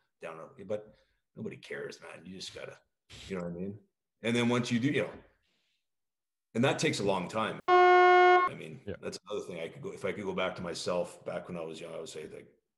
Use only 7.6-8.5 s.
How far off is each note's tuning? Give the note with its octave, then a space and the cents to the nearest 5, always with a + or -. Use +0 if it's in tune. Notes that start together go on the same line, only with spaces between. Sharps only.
F#4 -45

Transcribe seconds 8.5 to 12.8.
I mean, Yeah. that's another thing I could go if I could go back to myself back when I was young. I would say like,